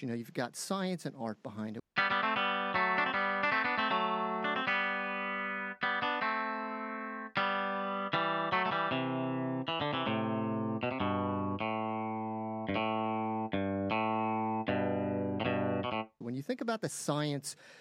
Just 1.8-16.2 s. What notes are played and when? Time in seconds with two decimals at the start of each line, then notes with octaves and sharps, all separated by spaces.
1.98 G3 B3
2.11 G3 B3
2.23 A3 C4
2.36 G3 B3
2.74 F#3 A3
2.98 D4
3.06 C4
3.14 G3 B3
3.43 D4
3.52 A3 C4
3.64 B3 D4
3.78 A3 C4
3.91 F#3 A3
4.44 D4
4.56 C4
4.67 G3 B3
5.83 G3 B3
6.02 B3 D4
6.22 A3 C4
7.37 G3 B3
8.13 E3 G3
8.52 F#3 A3
8.66 A3
8.72 E3 G3
8.91 C3 E3
9.68 E3
9.81 D3
9.93 C3 E3
10.06 A2 C3
10.83 B2
10.91 C3
11.00 G2 B2
11.60 A2
12.69 G2
12.76 A2
13.53 G2
13.91 A2
14.68 G2 B2
15.40 A2
15.45 G2 B2
15.84 B2
15.92 A2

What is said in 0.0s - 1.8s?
You know, you've got science and art behind it.